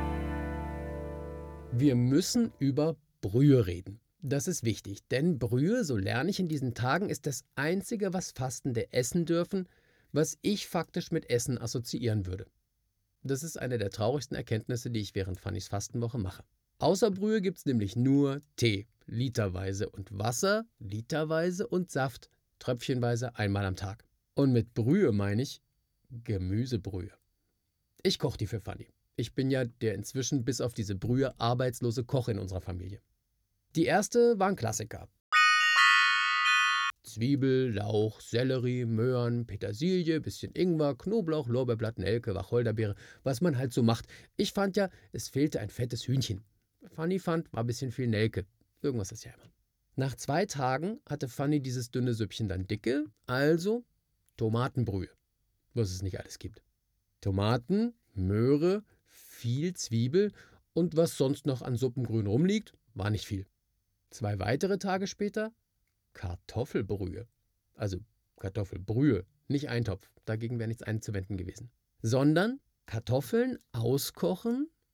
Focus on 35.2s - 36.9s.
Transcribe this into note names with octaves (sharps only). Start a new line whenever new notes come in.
D#6 F#6 A#6 C#7 D#7 F#7
A#6 F7
C#6 D#6 F6 A6 B6 G7
F#6 A6 D#7 G7